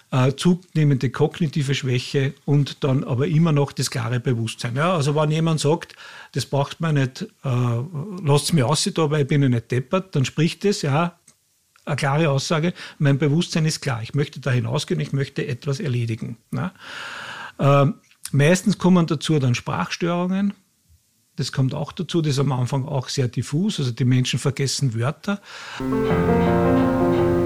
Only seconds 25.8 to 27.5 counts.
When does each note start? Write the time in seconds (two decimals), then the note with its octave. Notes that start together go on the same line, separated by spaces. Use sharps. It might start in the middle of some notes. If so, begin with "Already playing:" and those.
Already playing: C3
25.92 A3
26.10 F2
26.28 A#3
26.46 A#2
26.65 C4
26.82 A#2
27.01 F3
27.18 F2